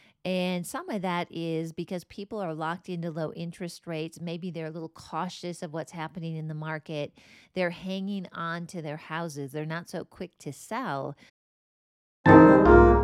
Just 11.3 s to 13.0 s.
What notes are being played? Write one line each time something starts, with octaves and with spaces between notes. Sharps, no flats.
C#2 D#3 E3 C4 D#4 C5 A5
G3
B1 G#2 A#3 F4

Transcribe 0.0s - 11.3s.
And some of that is because people are locked into low interest rates. Maybe they're a little cautious of what's happening in the market. They're hanging on to their houses. They're not so quick to sell